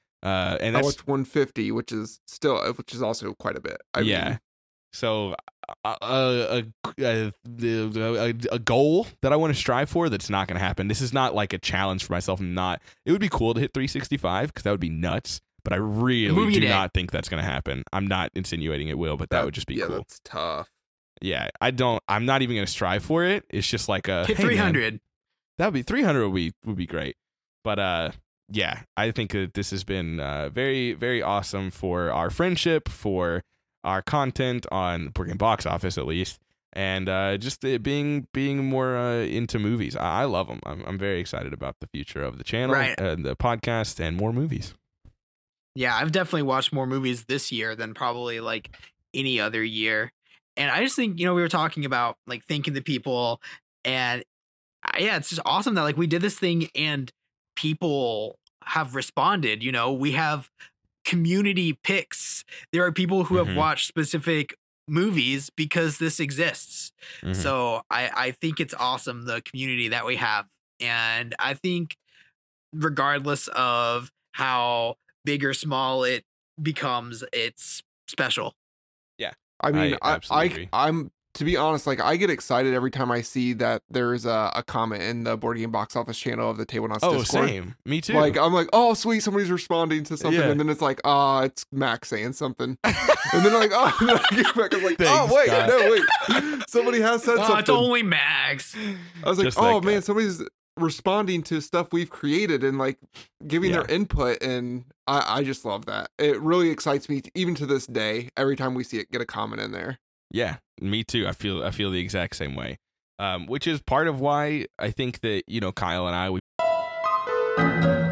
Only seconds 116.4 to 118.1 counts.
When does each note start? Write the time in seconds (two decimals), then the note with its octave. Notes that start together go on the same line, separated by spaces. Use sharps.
116.59 E5 F5 B5
117.04 C6 D#6
117.27 A4 B4
117.57 A1 A#2 F#5 D#6 G6 B6
117.82 A#3 A#4 C#5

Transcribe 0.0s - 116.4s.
Uh, and I watched 150, which is still, which is also quite a bit. I yeah. mean, so uh, a, a, a, a goal that I want to strive for that's not going to happen. This is not like a challenge for myself. I'm not. It would be cool to hit 365 because that would be nuts. But I really Movie do day. not think that's going to happen. I'm not insinuating it will, but that, would just be yeah, cool. that's tough. Yeah, I don't. I'm not even going to strive for it. It's just like a Hit hey, man, 300. That would be 300 would be would be great. But uh yeah, I think that this has been uh very very awesome for our friendship, for our content on Game Box Office at least, and uh just it being being more uh, into movies. I, I love them. I'm I'm very excited about the future of the channel Right. and the podcast and more movies. Yeah, I've definitely watched more movies this year than probably like any other year. And I just think, you know, we were talking about like thanking the people and yeah, it's just awesome that like we did this thing and people have responded, you know, we have community picks. There are people who Mhm. have watched specific movies because this exists. Mhm. So I, I think it's awesome the community that we have. And I think regardless of how big or small it becomes, it's special. Yeah. I mean, I I, I. I'm to be honest, like I get excited every time I see that there's a, a comment in the board game box office channel of the Tablenauts oh, Discord. same. Me too. Like I'm like, oh sweet, somebody's responding to something, Yeah. and then it's like, ah, it's Max saying something, and then like, oh, and then I get back, I'm like, Thanks, oh wait, Scott. no wait, somebody has said Oh, something. it's only Max. I was like, Just that oh guy. man, somebody's responding to stuff we've created and like giving their input, and I, I just love that. It really excites me, even to this day. Every time we see it, get a comment in there. Yeah, me too. I feel I feel the exact same way. Um, which is part of why I think that you know Kyle and I we